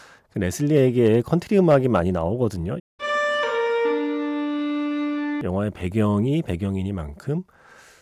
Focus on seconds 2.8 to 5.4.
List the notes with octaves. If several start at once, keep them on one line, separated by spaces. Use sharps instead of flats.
D5
A#4
D4